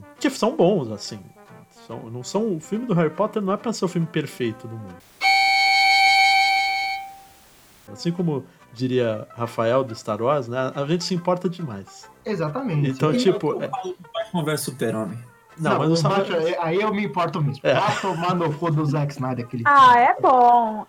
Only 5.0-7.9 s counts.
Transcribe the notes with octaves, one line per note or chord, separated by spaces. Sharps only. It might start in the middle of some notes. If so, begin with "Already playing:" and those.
G5 C#7